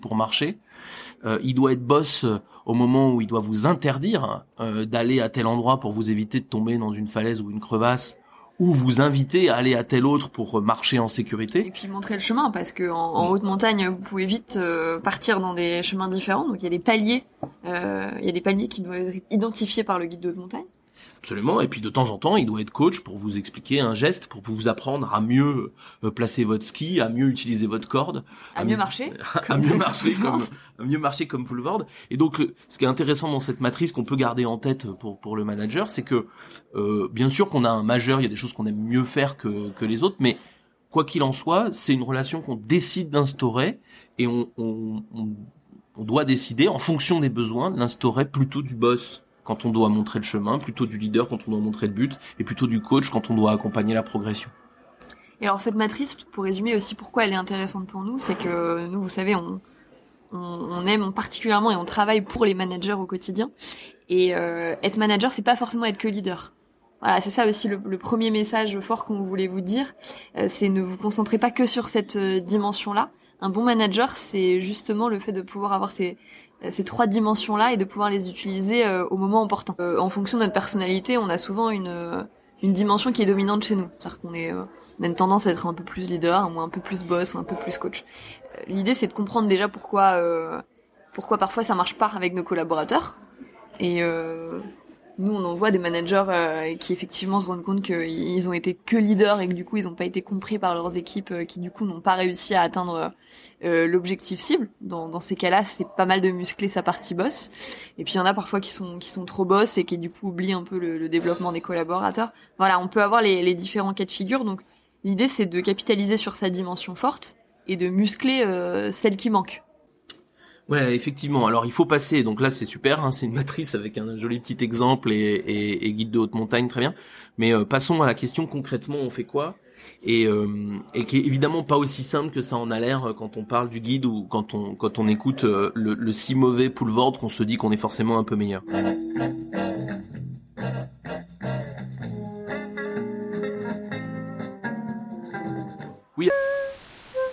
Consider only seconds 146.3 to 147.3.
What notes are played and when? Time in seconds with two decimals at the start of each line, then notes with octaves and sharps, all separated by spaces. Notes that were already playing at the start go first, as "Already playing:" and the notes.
Already playing: C#5
147.15 C5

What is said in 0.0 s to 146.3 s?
pour marcher. Euh, il doit être boss euh, au moment où il doit vous interdire d'aller à tel endroit pour vous éviter de tomber dans une falaise ou une crevasse ou vous inviter à aller à tel autre pour marcher en Et sécurité. puis montrer le chemin, parce que en, en haute montagne, vous pouvez vite euh, partir dans des chemins différents. Donc il y a des paliers, euh, il y a des paliers qui doivent être identifiés par le guide de haute montagne. Absolument. Et puis de temps en temps, il doit être coach pour vous expliquer un geste, pour vous apprendre à mieux euh, placer votre ski, à mieux utiliser votre corde, À mieux marcher. à mieux marcher comme à mieux marcher comme boulevard. Et donc, le- ce qui est intéressant dans cette matrice qu'on peut garder en tête pour pour le manager, c'est que euh, bien sûr qu'on a un majeur, il y a des choses qu'on aime mieux faire que que les autres, mais quoi qu'il en soit, c'est une relation qu'on décide d'instaurer et on, on, on, on doit décider en fonction des besoins de l'instaurer plutôt du boss quand on doit montrer le chemin, plutôt du leader quand on doit montrer le but, et plutôt du coach quand on doit accompagner la progression. Et alors cette matrice, pour résumer aussi pourquoi elle est intéressante pour nous, c'est que nous, vous savez, on, on, on aime particulièrement et on travaille pour les managers au quotidien. Et euh, être manager, c'est pas forcément être que leader. Voilà, c'est ça aussi le, le premier message fort qu'on voulait vous dire, euh, c'est ne vous concentrez pas que sur cette euh, dimension-là. Un bon manager, c'est justement le fait de pouvoir avoir ces, ces trois dimensions-là et de pouvoir les utiliser euh, au moment opportun. Euh, en fonction de notre personnalité, on a souvent une, euh, une dimension qui est dominante chez nous. C'est-à-dire qu'on est, on a une tendance à être un peu plus leader, ou un peu plus boss, ou un peu plus coach. L'idée, c'est de comprendre déjà pourquoi, pourquoi parfois ça marche pas avec nos collaborateurs. Et nous, on en voit des managers euh, qui effectivement se rendent compte qu'ils ont été que leaders et que du coup, ils n'ont pas été compris par leurs équipes, euh, qui du coup n'ont pas réussi à atteindre euh, l'objectif cible. Dans, dans ces cas-là, c'est pas mal de muscler sa partie boss. Et puis il y en a parfois qui sont qui sont trop boss et qui du coup oublient un peu le, le développement des collaborateurs. Voilà, on peut avoir les, les différents cas de figure. Donc l'idée, c'est de capitaliser sur sa dimension forte et de muscler euh, celle qui manque. Ouais, effectivement. Alors il faut passer. Donc là, c'est super. Hein, c'est une matrice avec un joli petit exemple et, et, et guide de haute montagne, très bien. Mais euh, passons à la question concrètement. On fait quoi? Et, euh, et qui est évidemment pas aussi simple que ça en a l'air euh, quand on parle du guide ou quand on quand on écoute euh, le, le si mauvais Poulvord qu'on se dit qu'on est forcément un peu meilleur. Oui,